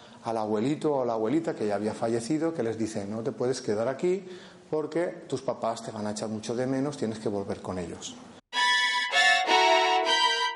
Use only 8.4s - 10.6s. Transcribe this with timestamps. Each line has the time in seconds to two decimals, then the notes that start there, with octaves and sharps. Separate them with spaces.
8.54 B5 G#6 A6 C#7
9.11 C#5 F5 F#5 E6 A6 A#6
9.47 E4 F#4 A4 F#5 A#5
10.04 A#4 B5 G6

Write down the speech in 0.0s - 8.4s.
al abuelito o la abuelita que ya había fallecido, que les dice, no te puedes quedar aquí porque tus papás te van a echar mucho de menos, tienes que volver con ellos.